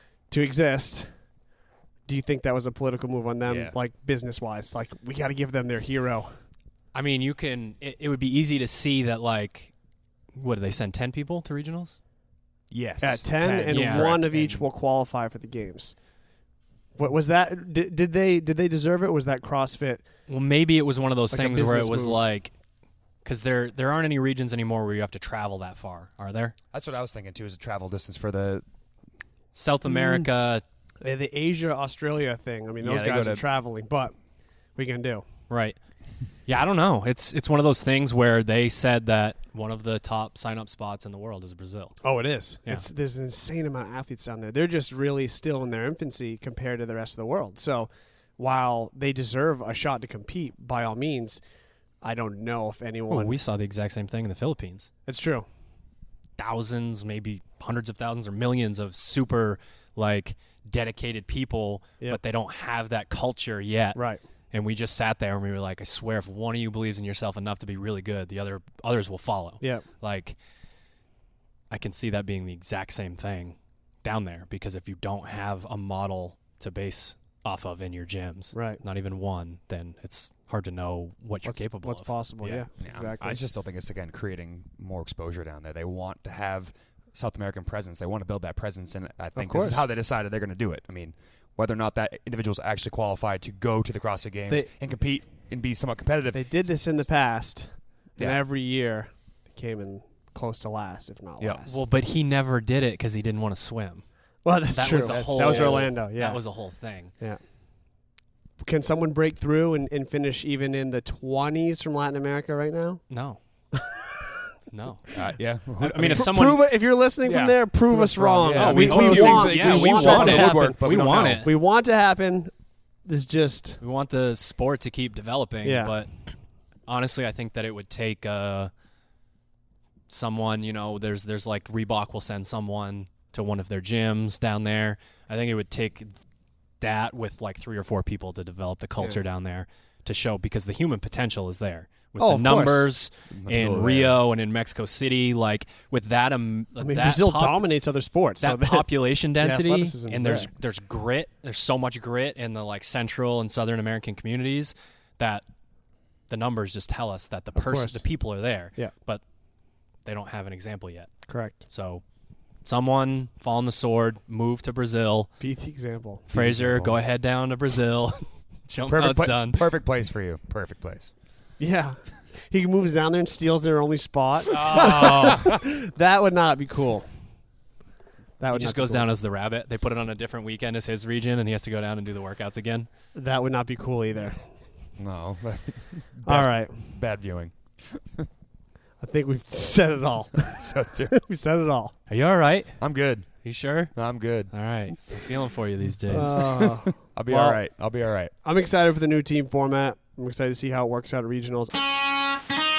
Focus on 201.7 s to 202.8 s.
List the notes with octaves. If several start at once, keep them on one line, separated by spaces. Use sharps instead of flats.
C#4
C#4
D#4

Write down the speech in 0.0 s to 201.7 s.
to exist do you think that was a political move on them Yeah. like business wise like we got to give them their hero I mean, you can. It, it would be easy to see that. Like, what do they send ten people to regionals? Yes. at 10, and yeah. one Correct. of each And- will qualify for the games what was that did, did they did they deserve it was that crossfit Well, maybe it was one of those Like things where it was move. like, because there there aren't any regions anymore where you have to travel that far, are there? That's what I was thinking too. Is a travel distance for the South mm. America, the, the asia australia thing i mean those Yeah, guys are to- traveling but we can do right? Yeah, I don't know. It's it's one of those things where they said that one of the top sign up spots in the world is Brazil. Oh, it is. Yeah. It's there's an insane amount of athletes down there. They're just really still in their infancy compared to the rest of the world. So while they deserve a shot to compete, by all means, I don't know if Well, anyone. we saw the exact same thing in the Philippines. it's true. Thousands, maybe hundreds of thousands or millions of super like dedicated people, Yep. but they don't have that culture yet. Right. And we just sat there and we were like, I swear, if one of you believes in yourself enough to be really good, the other others will follow. Yeah. Like, I can see that being the exact same thing down there because if you don't have a model to base off of in your gyms, Right. not even one, then it's hard to know what you're What's, capable what's of. possible? Yeah. Yeah. Exactly. I just still think it's again creating more exposure down there. They want to have South American presence. They want to build that presence, and I think this is how they decided they're going to do it. I mean, whether or not that individual is actually qualified to go to the CrossFit Games They- and compete and be somewhat competitive. they did this in the past, and every year they came in close to last, if not Yeah. last. Well, but he never did it because he didn't want to swim. Well, that's that true. was That's- whole. that was Orlando. Yeah. that was a whole thing. Yeah. Can someone break through and, and finish even in the 20s from Latin America right now? No, no. Uh, yeah, I mean, if someone prove it if you're listening Yeah. from there. Prove, us wrong. Yeah, Oh, we, we we, totally want, think. Yeah, we we want want that it. to happen. Woodwork, but we, we don't want know. it. We want to happen. This just We want the sport to keep developing, Yeah. but honestly, I think that it would take uh, someone. You know, there's there's like Reebok will send someone to one of their gyms down there. I think it would take that with like three or four people to develop the culture down there to show because the human potential is there with Oh, the of course. numbers in Oh, Rio and in Mexico City. Like with that, um, I mean that Brazil pop- dominates other sports. so that that- population density athleticism is and there's there. there's grit there's so much grit in the like central and southern american communities that the numbers just tell us that the person the people are there Yeah. but they don't have an example yet correct. so someone fall on the sword move to brazil Be the example. fraser example. go ahead down to brazil show them how perfect, it's pla- done perfect place for you. Perfect place. Yeah. He moves down there and steals their only spot. oh, that would not be cool. That he would just goes cool. down as the rabbit they put it on a different weekend as his region and he has to go down and do the workouts again That would not be cool either. No, All right. bad viewing. I think we've said it all. So too. we said it all. are you all right I'm good. you sure I'm good. all right i'm feeling for you these days Uh, I'll be Well- all right. I'll be all right. I'm excited for the new team format. I'm excited to see how it works out at regionals.